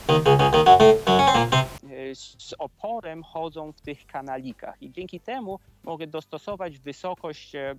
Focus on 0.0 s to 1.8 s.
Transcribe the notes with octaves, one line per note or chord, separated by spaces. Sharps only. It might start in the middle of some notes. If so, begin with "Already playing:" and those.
D#2 D#3
C#2 C#3
C#2 C#3
D#2 D#3
F#2 F#3
A2 A3
F#2 F#3
C#4
C4
A#2 A#3
C3 C4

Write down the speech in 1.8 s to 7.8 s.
z oporem chodzą w tych kanalikach i dzięki temu mogę dostosować wysokość